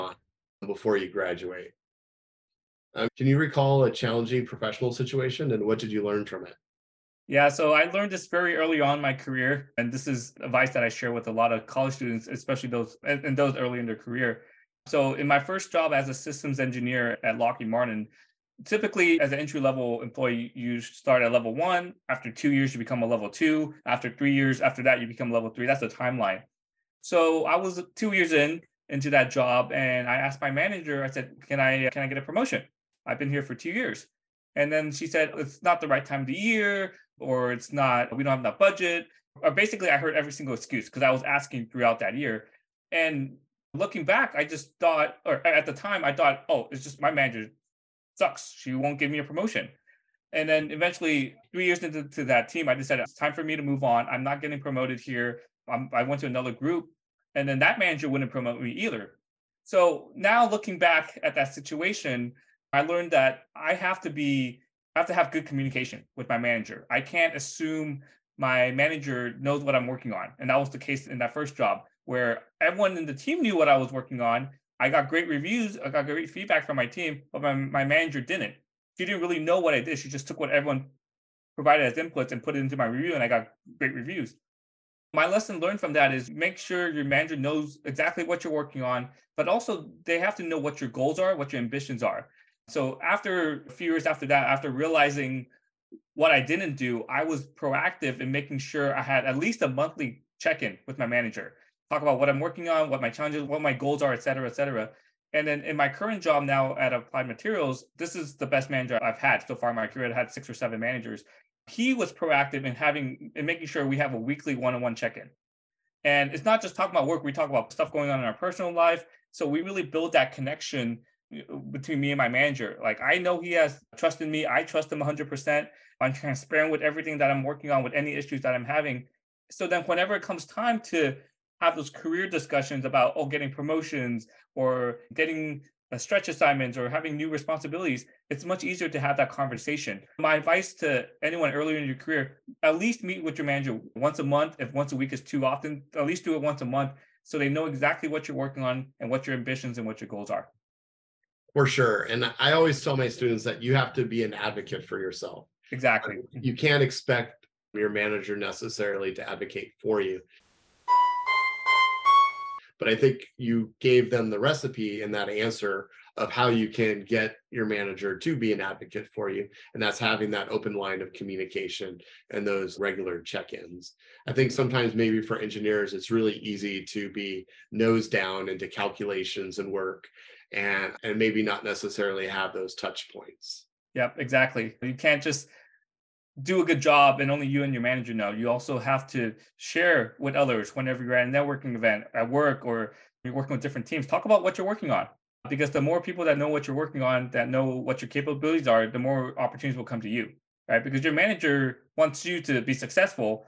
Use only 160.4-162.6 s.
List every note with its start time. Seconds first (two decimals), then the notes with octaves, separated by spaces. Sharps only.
160.89 B5
161.28 C6
161.67 C6
162.06 C#6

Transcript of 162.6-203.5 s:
But I think you gave them the recipe in that answer of how you can get your manager to be an advocate for you. And that's having that open line of communication and those regular check ins. I think sometimes maybe for engineers, it's really easy to be nose down into calculations and work and, and maybe not necessarily have those touch points. Yep, exactly. You can't just do a good job and only you and your manager know. You also have to share with others whenever you're at a networking event at work or you're working with different teams. Talk about what you're working on because the more people that know what you're working on, that know what your capabilities are, the more opportunities will come to you, right? Because your manager wants you to be successful.